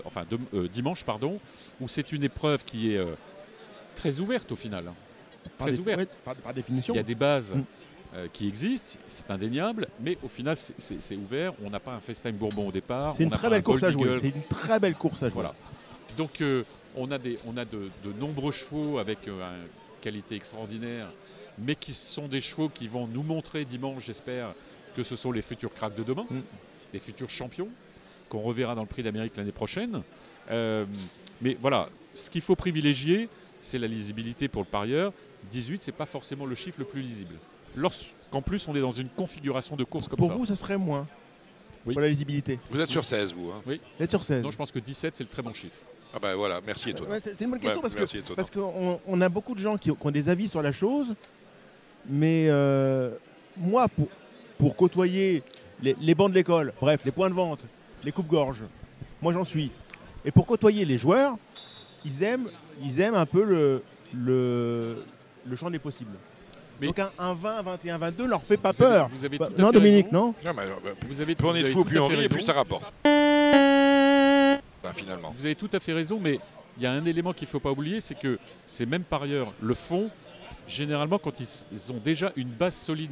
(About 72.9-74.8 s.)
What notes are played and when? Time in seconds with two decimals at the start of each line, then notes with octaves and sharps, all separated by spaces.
73.05 D4
73.53 C#4